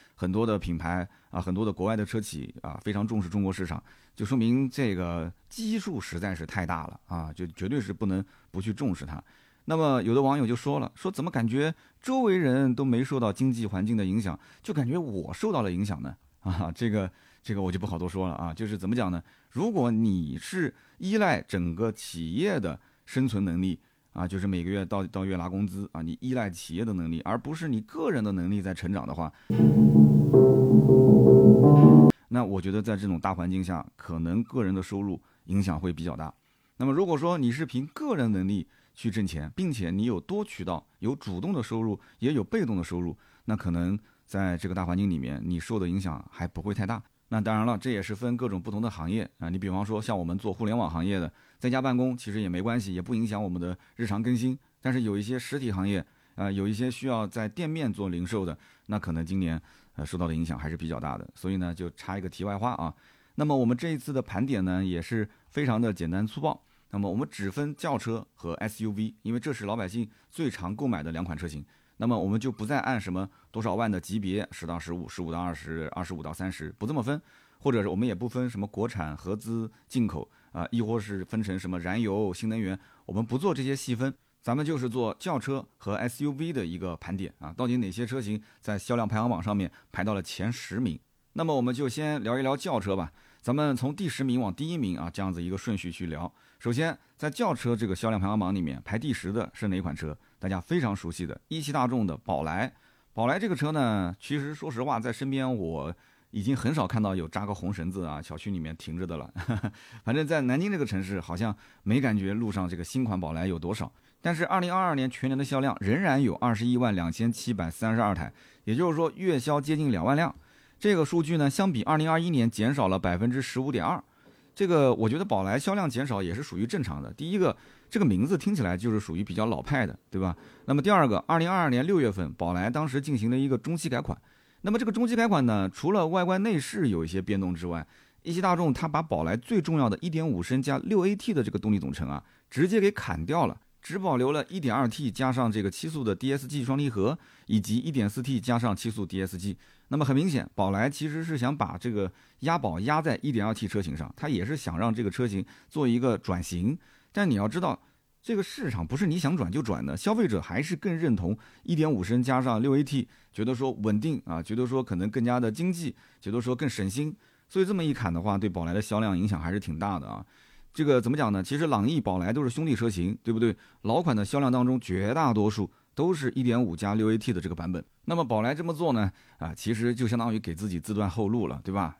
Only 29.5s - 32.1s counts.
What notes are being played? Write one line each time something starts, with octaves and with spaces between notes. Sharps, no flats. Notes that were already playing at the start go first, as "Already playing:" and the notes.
Already playing: E1
D2
D2
D2
E1
C3
C3
D2
C3
E1
C3
E1
D3
D#2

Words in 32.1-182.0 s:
那我觉得在这种大环境下，可能个人的收入影响会比较大。那么如果说你是凭个人能力，去挣钱，并且你有多渠道，有主动的收入，也有被动的收入，那可能在这个大环境里面，你受的影响还不会太大。那当然了，这也是分各种不同的行业啊。你比方说像我们做互联网行业的，在家办公其实也没关系，也不影响我们的日常更新。但是有一些实体行业，啊，有一些需要在店面做零售的，那可能今年呃受到的影响还是比较大的。所以呢，就插一个题外话啊。那么我们这一次的盘点呢，也是非常的简单粗暴。那么我们只分轿车和 SUV，因为这是老百姓最常购买的两款车型。那么我们就不再按什么多少万的级别，十到十五、十五到二十、二十五到三十，不这么分，或者是我们也不分什么国产、合资、进口啊，亦或是分成什么燃油、新能源，我们不做这些细分。咱们就是做轿车和 SUV 的一个盘点啊，到底哪些车型在销量排行榜上面排到了前十名？那么我们就先聊一聊轿车吧，咱们从第十名往第一名啊，这样子一个顺序去聊。首先，在轿车这个销量排行榜里面排第十的是哪款车？大家非常熟悉的一汽大众的宝来。宝来这个车呢，其实说实话，在身边我。已经很少看到有扎个红绳子啊，小区里面停着的了。反正，在南京这个城市，好像没感觉路上这个新款宝来有多少。但是，二零二二年全年的销量仍然有二十一万两千七百三十二台，也就是说月销接近两万辆。这个数据呢，相比二零二一年减少了百分之十五点二。这个我觉得宝来销量减少也是属于正常的。第一个，这个名字听起来就是属于比较老派的，对吧？那么第二个，二零二二年六月份，宝来当时进行了一个中期改款。那么这个中期改款呢，除了外观内饰有一些变动之外，一汽大众它把宝来最重要的一点五升加六 AT 的这个动力总成啊，直接给砍掉了，只保留了一点二 T 加上这个七速的 DSG 双离合，以及一点四 T 加上七速 DSG。那么很明显，宝来其实是想把这个押宝压在一点二 T 车型上，它也是想让这个车型做一个转型。但你要知道。这个市场不是你想转就转的，消费者还是更认同1.5升加上 6AT，觉得说稳定啊，觉得说可能更加的经济，觉得说更省心，所以这么一砍的话，对宝来的销量影响还是挺大的啊。这个怎么讲呢？其实朗逸、宝来都是兄弟车型，对不对？老款的销量当中，绝大多数都是一点五加六 AT 的这个版本。那么宝来这么做呢？啊，其实就相当于给自己自断后路了，对吧？